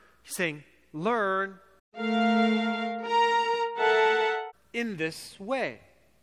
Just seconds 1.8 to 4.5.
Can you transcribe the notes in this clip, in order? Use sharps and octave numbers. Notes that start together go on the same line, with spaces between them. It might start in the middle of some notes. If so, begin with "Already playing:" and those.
A3 A#4 F5
A#4 A#5
A4 A#4 E5 F#5 A5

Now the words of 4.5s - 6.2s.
in this way.